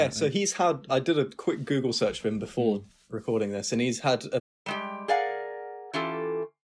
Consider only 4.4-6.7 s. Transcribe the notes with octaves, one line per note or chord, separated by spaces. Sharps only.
G3 G#3 G4
G#4 A#4 D5 F5 F#5
E3 C#4 F4 G4 A4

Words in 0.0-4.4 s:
Yeah, so he's had. I did a quick Google search for him before recording this, and he's had a